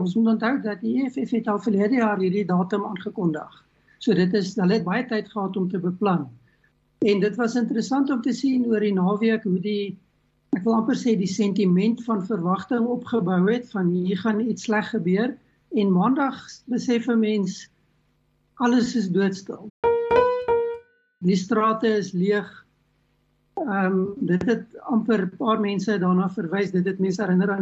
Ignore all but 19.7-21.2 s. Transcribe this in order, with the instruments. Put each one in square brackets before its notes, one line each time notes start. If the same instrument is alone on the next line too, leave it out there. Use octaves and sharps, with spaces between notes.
[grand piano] A#4
A#4
B4
A#4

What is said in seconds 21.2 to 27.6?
Die strate is leeg. Ehm um, dit het amper 'n paar mense daarna verwys dit het mense herinner aan